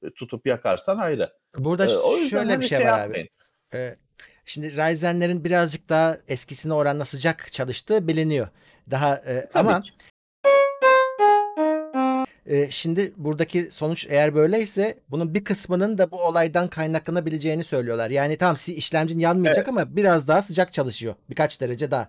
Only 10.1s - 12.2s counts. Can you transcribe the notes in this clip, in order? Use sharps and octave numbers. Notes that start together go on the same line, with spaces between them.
C#5
C5
G#4
D#4
C4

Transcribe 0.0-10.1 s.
tutup yakarsan ayrı. Burada Ee, o yüzden şöyle hani bir şey, var yapmayın. abi. Ee, şimdi Ryzen'lerin birazcık daha eskisine oranla sıcak çalıştığı biliniyor. Daha e, Tabii ama ki.